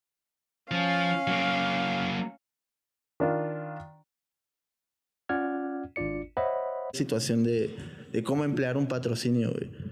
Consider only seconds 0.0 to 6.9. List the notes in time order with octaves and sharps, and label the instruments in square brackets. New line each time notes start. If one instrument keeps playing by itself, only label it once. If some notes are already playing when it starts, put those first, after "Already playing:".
[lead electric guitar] F3 [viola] C#4 F5
[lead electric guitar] F#3 A#3
[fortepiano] D#3 D4 F4
[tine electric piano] C#4 F4 D5 F#5 F6 G#6
G#1 D4 F4 D5 C#7
C5 C#5 D#5 E5 F#5 B5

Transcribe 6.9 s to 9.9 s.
situación de, de cómo emplear un patrocinio, güey.